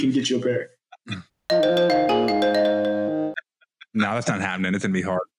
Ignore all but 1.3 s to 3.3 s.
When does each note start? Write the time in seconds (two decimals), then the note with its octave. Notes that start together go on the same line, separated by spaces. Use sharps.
1.50 F3 D#5
1.60 D#3 C5
1.70 F3
1.77 C5
1.89 D#3 F5
2.09 A#2 G#4 G#5
2.28 G#2 F5
2.42 C5
2.55 D#5
2.65 C5
2.85 C5
3.08 D#3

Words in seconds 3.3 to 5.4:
no, that's not happening. It's gonna be hard.